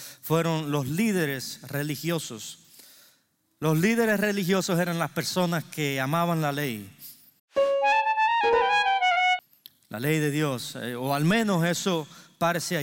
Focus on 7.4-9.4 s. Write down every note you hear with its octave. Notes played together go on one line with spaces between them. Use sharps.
C#5
G#5
A5
A5
A5
A#5
A#4 G#5
B4 A#5
G5
G#5
G5
F#5
F5
F#5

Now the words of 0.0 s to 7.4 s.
fueron los líderes religiosos. Los líderes religiosos eran las personas que amaban la ley,